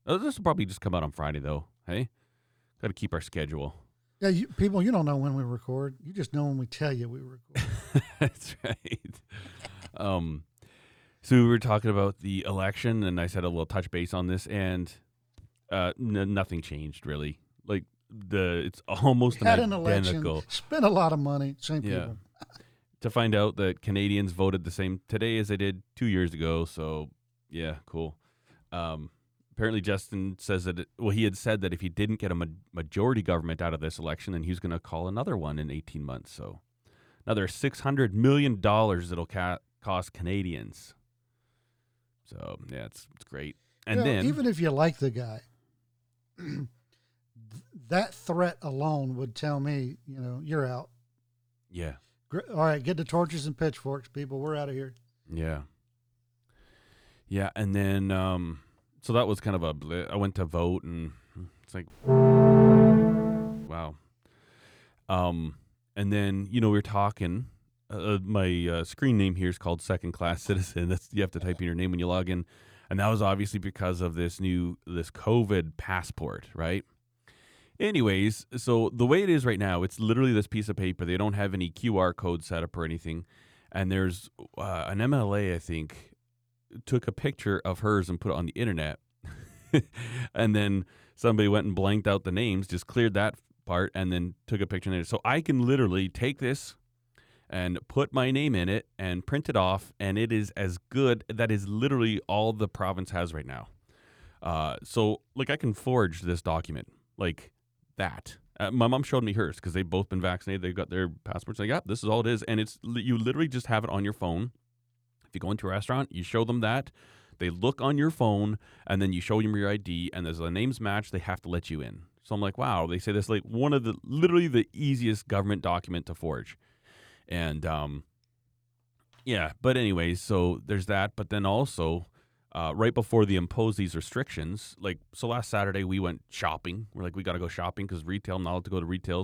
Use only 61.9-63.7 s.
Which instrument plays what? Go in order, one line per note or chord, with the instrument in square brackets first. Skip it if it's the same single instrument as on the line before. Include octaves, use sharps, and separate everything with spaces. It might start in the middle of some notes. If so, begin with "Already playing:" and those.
[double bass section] D2 E3 A3 [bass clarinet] C3